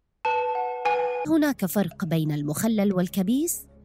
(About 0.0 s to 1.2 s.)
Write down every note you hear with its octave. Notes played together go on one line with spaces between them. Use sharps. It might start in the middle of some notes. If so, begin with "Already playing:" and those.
B4 A5
F#5
B4 G#5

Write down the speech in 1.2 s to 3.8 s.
هناك فرق بين المخلل والكبيس؟